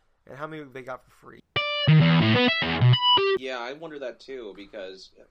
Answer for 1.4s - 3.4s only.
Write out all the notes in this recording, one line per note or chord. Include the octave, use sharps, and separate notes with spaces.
D5
D#3
E2
A2
B3
E5
E2
B2
B5
G4